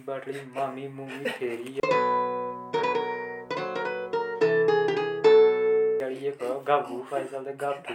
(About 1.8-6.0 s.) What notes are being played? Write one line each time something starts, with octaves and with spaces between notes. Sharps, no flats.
C5
B2 F#3 B4
B2 F#3 A#4
B4
A#4
B4
A#2 F#3 C5
A#4
B4
A#4
C3 E3 A4
G#4
G4
G#4
B2 F#3 A4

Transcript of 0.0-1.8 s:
बाटली मामी मुमी फेरी